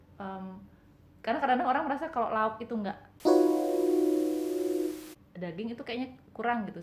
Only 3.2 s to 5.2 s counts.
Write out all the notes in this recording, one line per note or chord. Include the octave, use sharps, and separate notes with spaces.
D#4 F4 F#4 B4 C#5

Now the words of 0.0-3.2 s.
em, karena kadang-kadang orang merasa kalau lauk itu nggak